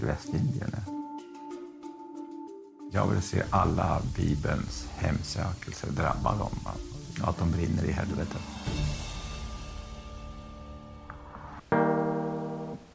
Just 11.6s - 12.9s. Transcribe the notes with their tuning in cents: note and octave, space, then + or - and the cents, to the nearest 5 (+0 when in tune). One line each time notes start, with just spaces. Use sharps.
D#3 +35 G3 +0 A#3 +0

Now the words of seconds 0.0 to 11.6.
i Västindien nu. Jag vill se alla Bibelns hemsökelser drabba dem, att de brinner i helvetet.